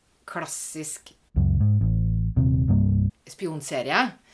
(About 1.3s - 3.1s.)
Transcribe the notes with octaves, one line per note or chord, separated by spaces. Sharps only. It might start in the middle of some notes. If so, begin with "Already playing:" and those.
C#2 F#2
G#2
A1
D#1 C3
C2 G2 G3 A#3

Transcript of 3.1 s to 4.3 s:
spionserie.